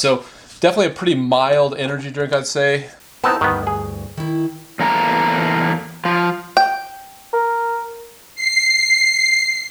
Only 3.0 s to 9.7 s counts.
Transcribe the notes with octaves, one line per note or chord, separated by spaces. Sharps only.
B3 C4 D#4 E4 A5
D2 G2 D#3 B3
G#4
D#3 E4
E2 A#3 A4 A5 A#5
F3 F4
G5
A#4
C7